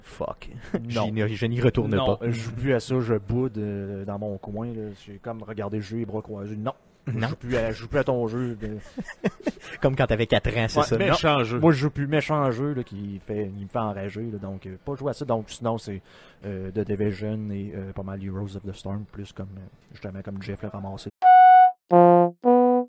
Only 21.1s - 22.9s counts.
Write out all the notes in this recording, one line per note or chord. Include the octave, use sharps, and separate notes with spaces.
F#5
F3
B3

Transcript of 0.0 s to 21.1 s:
Fuck. Non. Je n'y retourne non, pas. je joue plus à ça, je boude euh, dans mon coin. J'ai comme regardé le jeu, les bras croisés. Non, je Non. joue plus à, je joue plus à ton jeu. de- Comme quand t'avais 4 ans, c'est Ouais, ça. Méchant jeu. Moi, je joue plus méchant jeu là, qui fait, il me fait enrager. là. donc, euh, pas jouer à ça. Donc, sinon, c'est euh, The Division et euh, pas mal Heroes of the Storm. Plus comme, justement, comme Jeff l'a ramassé.